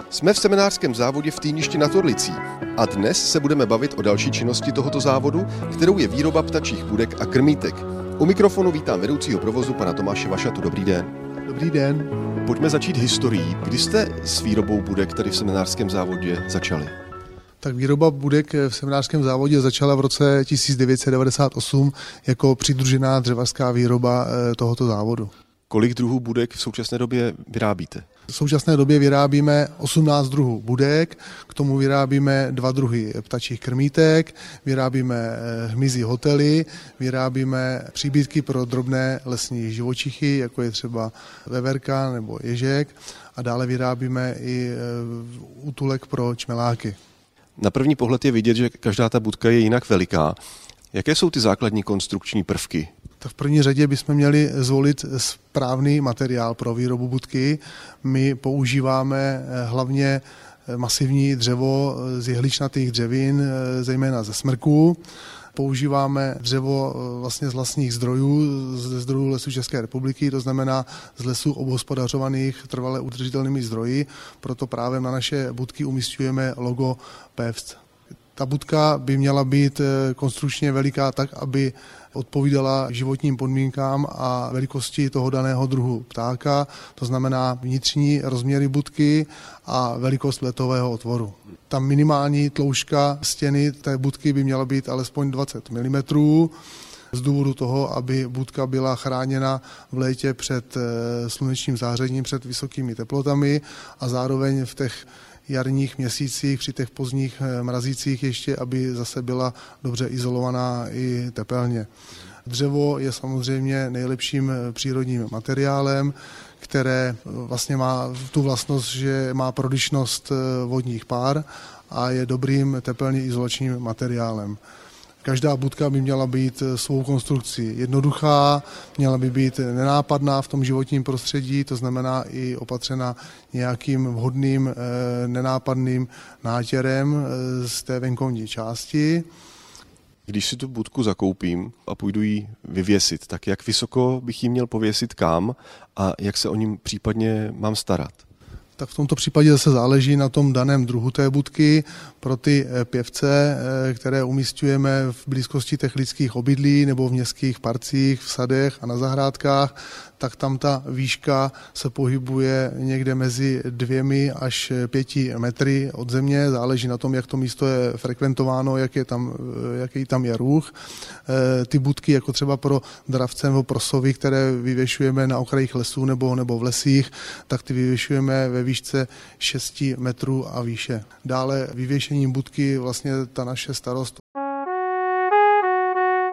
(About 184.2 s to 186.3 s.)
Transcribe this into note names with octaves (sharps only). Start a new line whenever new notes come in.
C#4
F#4
G#4
F#4
F#4